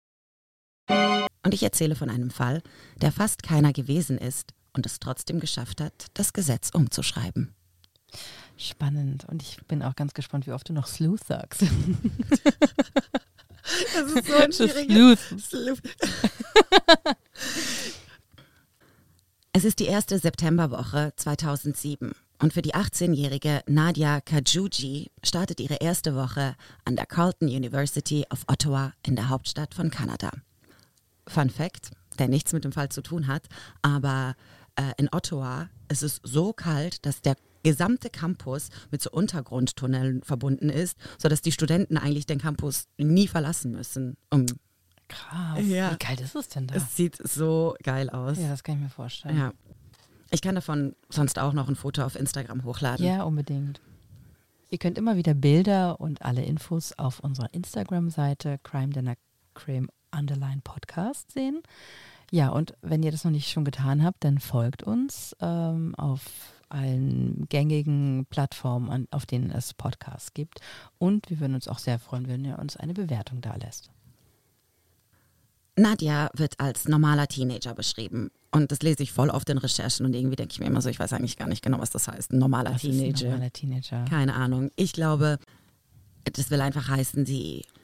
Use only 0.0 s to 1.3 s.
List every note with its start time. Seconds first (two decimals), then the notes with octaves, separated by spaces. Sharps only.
0.90 G#3 D5 F#5 C6 D#6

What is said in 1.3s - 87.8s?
Und ich erzähle von einem Fall, der fast keiner gewesen ist und es trotzdem geschafft hat, das Gesetz umzuschreiben. Spannend. Und ich bin auch ganz gespannt, wie oft du noch Sleuth sagst. Das ist so ein Sleuth. Sleuth. Es ist die erste Septemberwoche 2007 und für die 18-jährige Nadia Kajuji startet ihre erste Woche an der Carleton University of Ottawa in der Hauptstadt von Kanada. Fun Fact, der nichts mit dem Fall zu tun hat, aber äh, in Ottawa ist es so kalt, dass der gesamte Campus mit so Untergrundtunneln verbunden ist, sodass die Studenten eigentlich den Campus nie verlassen müssen. Um, Krass. Ja. Wie kalt ist es denn da? es sieht so geil aus. ja, das kann ich mir vorstellen. Ja. Ich kann davon sonst auch noch ein Foto auf Instagram hochladen. Ja, unbedingt. Ihr könnt immer wieder Bilder und alle Infos auf unserer Instagram-Seite Crime Dinner Crime Underline Podcast sehen. Ja, und wenn ihr das noch nicht schon getan habt, dann folgt uns ähm, auf allen gängigen Plattformen, an, auf denen es Podcasts gibt. Und wir würden uns auch sehr freuen, wenn ihr uns eine Bewertung da lässt. Nadja wird als normaler Teenager beschrieben. Und das lese ich voll oft in Recherchen und irgendwie denke ich mir immer so, ich weiß eigentlich gar nicht genau, was das heißt. Ein normaler Was ist ein Teenager. normaler Teenager? Keine Ahnung. Ich glaube, das will einfach heißen, sie